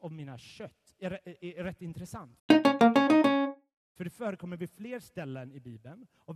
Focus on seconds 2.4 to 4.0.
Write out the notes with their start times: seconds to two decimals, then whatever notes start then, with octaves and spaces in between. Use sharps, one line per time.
2.50 D#4
2.65 C#4
2.81 A#3
2.96 C#4
3.10 D#4
3.24 C#4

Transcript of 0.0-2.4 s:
av mina kött, är, är, är, rätt intressant.